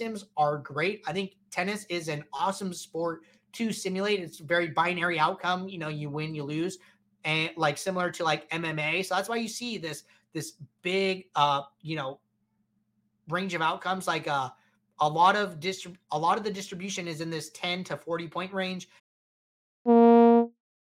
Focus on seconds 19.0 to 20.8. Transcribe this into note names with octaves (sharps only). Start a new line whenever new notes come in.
A#3